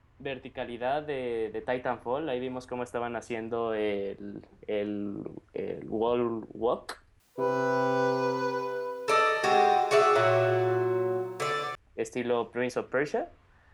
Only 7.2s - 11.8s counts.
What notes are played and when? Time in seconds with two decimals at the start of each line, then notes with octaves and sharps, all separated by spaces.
7.38 C3 B4
9.08 A4 D5 D#5
9.43 G#3 F#4 G4
9.91 F#4 G#4 D5 E5
10.15 A#2 F#3 F#4
11.40 D3 D5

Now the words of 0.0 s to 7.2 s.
verticalidad de, de Titanfall, ahí vimos cómo estaban haciendo el, el, el wall walk,